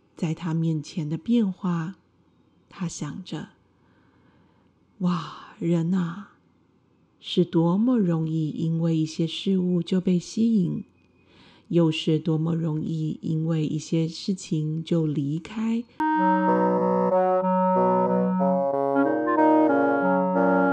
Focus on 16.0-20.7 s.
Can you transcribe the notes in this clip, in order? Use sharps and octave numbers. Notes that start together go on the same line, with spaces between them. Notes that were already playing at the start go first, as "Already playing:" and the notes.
Already playing: D#4
F#3
B2
F#3
F#3
F#3
B2
F#3
C#3
C#3
C#4
A#2 D#4
F4
A#2 D#4
C#3 C#4
F#3
A#2 C#4